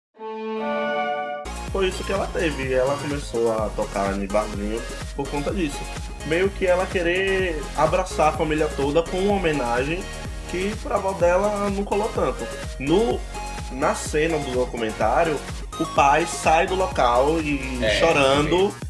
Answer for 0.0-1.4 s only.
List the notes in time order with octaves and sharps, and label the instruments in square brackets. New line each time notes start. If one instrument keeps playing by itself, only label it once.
[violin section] A3
[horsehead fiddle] D5 F#5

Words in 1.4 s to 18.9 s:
foi isso que ela teve. Ela começou a tocar em barzinho por conta disso. Meio que ela querer abraçar a família toda com uma homenagem que pra avó dela não colou tanto. No, na cena do documentário, o pai sai do local e é, chorando